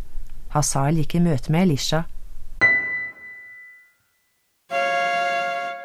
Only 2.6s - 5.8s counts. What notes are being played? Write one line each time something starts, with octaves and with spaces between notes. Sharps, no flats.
B6
C#5 F5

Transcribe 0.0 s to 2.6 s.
Hazael gikk i møte med Elisha